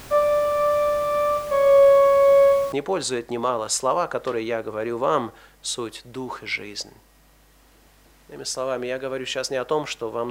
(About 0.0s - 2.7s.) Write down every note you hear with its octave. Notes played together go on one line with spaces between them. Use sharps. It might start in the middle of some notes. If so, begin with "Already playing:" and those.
D5
C#5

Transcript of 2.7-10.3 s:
не пользует немало, слова, которые я говорю вам, суть дух и жизнь». Иными словами, я говорю сейчас не о том, что вам